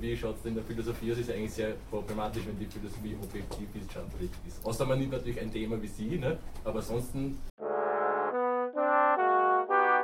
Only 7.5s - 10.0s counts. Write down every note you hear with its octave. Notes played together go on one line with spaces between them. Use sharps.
D2 G#2 D3 G#3 A3
B3
C4 D4
G#3 A#3 F#4
B3 D#4 F#4 G4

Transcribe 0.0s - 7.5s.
wie schaut es in der Philosophie aus? Ist eigentlich sehr problematisch, wenn die Philosophie objektiv wissenschaftlich ist. Außer man nimmt natürlich ein Thema wie Sie, ne? aber ansonsten